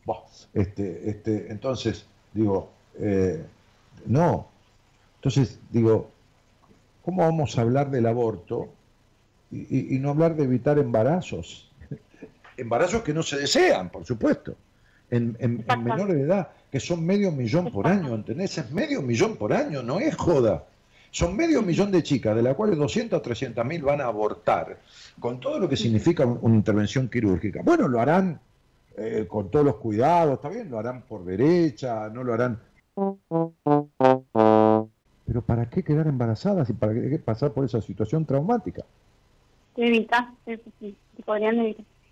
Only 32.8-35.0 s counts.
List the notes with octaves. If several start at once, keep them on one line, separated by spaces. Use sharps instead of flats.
G3
E3
D3
C3
A2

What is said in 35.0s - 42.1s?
Pero ¿para qué quedar embarazadas y para qué pasar por esa situación traumática? Evitar, sí, podrían evitar.